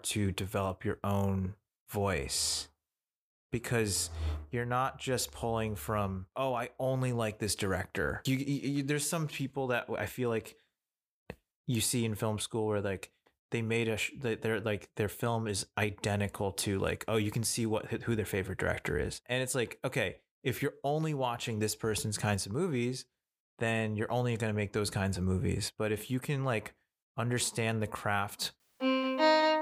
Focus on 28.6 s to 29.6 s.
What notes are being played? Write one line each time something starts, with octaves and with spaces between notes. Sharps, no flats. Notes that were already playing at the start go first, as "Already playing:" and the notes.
C4
D#4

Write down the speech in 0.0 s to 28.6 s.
to develop your own voice because you're not just pulling from, oh, I only like this director. You, you, there's some people that I feel like you see in film school where like they made a sh- their like their film is identical to like oh you can see what who their favorite director is and it's like okay if you're only watching this person's kinds of movies then you're only going to make those kinds of movies. But if you can like understand the craft